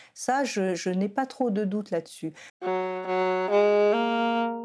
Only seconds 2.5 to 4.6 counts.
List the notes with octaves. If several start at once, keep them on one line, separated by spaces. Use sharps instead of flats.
F#3
F#3
G#3
A#3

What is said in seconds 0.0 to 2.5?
ça, je, n'ai pas trop de doute là-dessus.